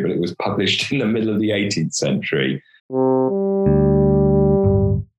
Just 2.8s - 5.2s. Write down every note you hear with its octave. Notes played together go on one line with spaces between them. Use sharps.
C3
G3
D2
D1 G1